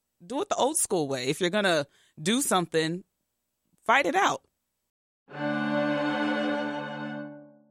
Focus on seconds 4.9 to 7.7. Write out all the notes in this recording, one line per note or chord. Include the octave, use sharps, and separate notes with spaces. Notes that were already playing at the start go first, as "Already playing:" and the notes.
D3 A3 C#4 D4 C5 F#5